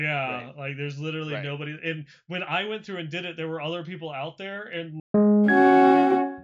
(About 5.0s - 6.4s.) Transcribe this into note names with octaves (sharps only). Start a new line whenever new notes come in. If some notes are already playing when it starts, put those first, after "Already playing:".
G#3
C#4 F#4 G#6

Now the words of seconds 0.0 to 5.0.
Yeah, Right. like there's literally Right. nobody. And when I went through and did it, there were other people out there, and